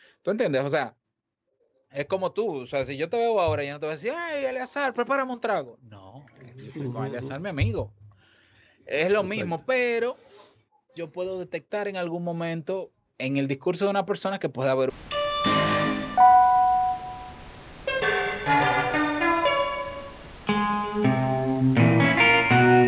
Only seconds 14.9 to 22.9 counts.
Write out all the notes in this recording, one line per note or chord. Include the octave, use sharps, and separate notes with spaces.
D5
G#3 C4 D#4
F#5 B5
C5
G3
C3
A#2
D4
E4
C#5
G#3
C3
A#2 E3
C#4 E4
F4 A#4
B2 F#4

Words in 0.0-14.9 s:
¿Tú entiendes? O sea, es como tú, o sea, si yo te veo ahora y no te voy a decir, ay, Eleazar, prepárame un trago. No, yo Eleazar, mi amigo. Es lo mismo, pero yo puedo detectar en algún momento en el discurso de una persona que puede haber